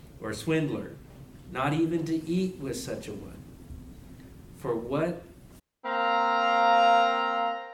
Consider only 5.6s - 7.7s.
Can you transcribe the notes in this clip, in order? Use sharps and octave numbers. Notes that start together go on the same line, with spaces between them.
A#3 C4 F5 A#5